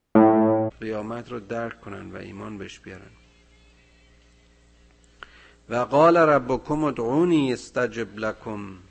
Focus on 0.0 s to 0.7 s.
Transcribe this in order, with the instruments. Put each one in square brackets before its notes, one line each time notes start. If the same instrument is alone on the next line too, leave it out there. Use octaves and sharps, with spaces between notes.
[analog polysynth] A2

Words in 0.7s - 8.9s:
قیامت رو درک کنند و ایمان بهش بیارن و قال ربکم ادعونی استجب لکم